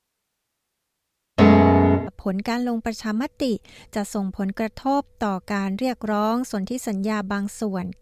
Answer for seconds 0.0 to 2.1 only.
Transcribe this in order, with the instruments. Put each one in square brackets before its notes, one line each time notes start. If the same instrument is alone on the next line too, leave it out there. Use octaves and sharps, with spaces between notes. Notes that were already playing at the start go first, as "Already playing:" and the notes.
[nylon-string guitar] F#2 B2 G#3 A3 C#4